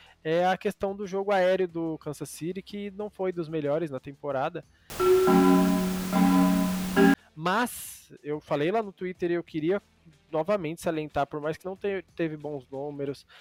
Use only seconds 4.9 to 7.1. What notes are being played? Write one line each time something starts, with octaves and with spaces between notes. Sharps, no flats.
F#4
F#3 A3 C#4
F#3 A3 C#4
F#3 A3 C#4 G4